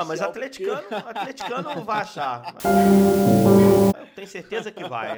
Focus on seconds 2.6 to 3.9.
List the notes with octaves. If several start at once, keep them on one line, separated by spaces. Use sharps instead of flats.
G3 F5
G3
G3
A2
G3
G3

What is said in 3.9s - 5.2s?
Eu tenho certeza que vai.